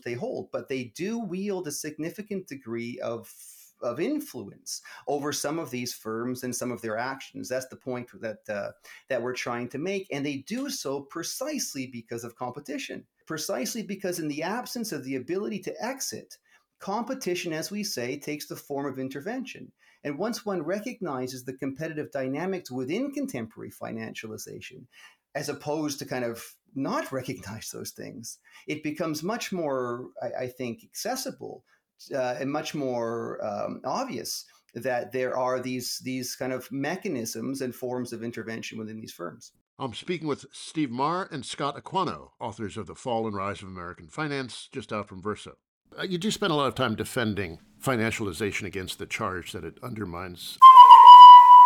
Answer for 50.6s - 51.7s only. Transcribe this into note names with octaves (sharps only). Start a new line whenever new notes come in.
C6
B5
A#5
B5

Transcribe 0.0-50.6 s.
they hold, but they do wield a significant degree of of influence over some of these firms and some of their actions. That's the point that uh, that we're trying to make, and they do so precisely because of competition. Precisely because, in the absence of the ability to exit, competition, as we say, takes the form of intervention. And once one recognizes the competitive dynamics within contemporary financialization, as opposed to kind of not recognize those things, it becomes much more, I, I think, accessible uh, and much more um, obvious that there are these these kind of mechanisms and forms of intervention within these firms. I'm speaking with Steve Maher and Scott Aquanno, authors of The Fall and Rise of American Finance, just out from Verso. Uh, you do spend a lot of time defending financialization against the charge that it undermines